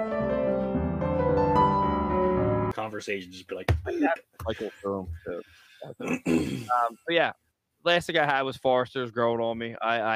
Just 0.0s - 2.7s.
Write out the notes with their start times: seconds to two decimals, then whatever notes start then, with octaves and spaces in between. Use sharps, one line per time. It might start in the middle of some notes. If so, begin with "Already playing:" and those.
Already playing: A3 E5
0.11 D5
0.20 C2
0.29 C5
0.47 G3
0.74 E2
1.01 D3 C5
1.19 B4
1.28 G1
1.37 A5
1.55 G3 B5
1.82 D2
2.10 F#3
2.37 A1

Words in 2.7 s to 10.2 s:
conversation, just be like, Michael Boom. So. Um, but yeah, last thing I had was Foerster's growing on me. I,